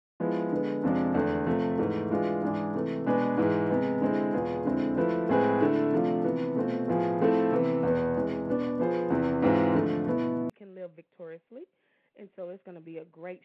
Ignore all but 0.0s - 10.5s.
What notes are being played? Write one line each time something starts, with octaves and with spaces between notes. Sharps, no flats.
F3 G#3 B3 E4
D3 G#3 B3
F2 C3 F3 G#3 D4
E2 D3 A3
C3 F3 A3
G#2 E3 A3
E3 G#3 D4 F4
G#2 E3 G#3 D4 G#4
C3 E3 A3
B2 G#3 D4 G#4 B4
G#2 E3 G#3
C3 G#3 B3
D3 G#3 C4 E4
E2 B2 B3 F4 G#4
F2 D3 G#3 C4 E4
F3 A3 E4 B4
A2 G#3 C4 G#4 B4
D3 A3 E4
C3 F3 A3 D4 F4
C3 E3 B3
B2 A3 C4 F4
A2 F3 B3 F4 G#4
F3 A3 C4 E4 A4
C3 E3 B3
E2 B2 B3
C3 E3 G#3
B2 B3 D4
F3 B3 F4 G#4 C5
E2 C3 E3
G#2 E3 G#3 C4 F4
D3 F3 A3
B2 B3 E4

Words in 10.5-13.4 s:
can live victoriously. And so it's going to be a great